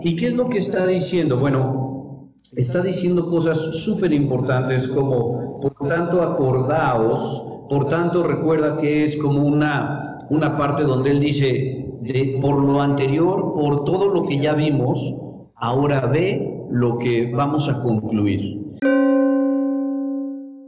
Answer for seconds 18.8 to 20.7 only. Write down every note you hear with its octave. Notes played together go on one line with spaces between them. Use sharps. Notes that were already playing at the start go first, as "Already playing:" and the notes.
C#4 C5